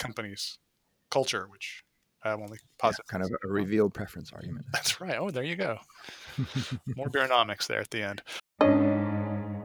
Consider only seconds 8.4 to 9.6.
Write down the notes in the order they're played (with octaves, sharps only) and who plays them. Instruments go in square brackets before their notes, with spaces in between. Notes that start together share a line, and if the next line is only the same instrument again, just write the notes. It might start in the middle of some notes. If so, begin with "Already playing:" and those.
[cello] G#2 [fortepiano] C#4 D4 [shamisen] D#5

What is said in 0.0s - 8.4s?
company's culture, which I have only positive. Yeah, kind of a revealed preference argument. That's right. Oh, there you go. more Beernomics there at the end.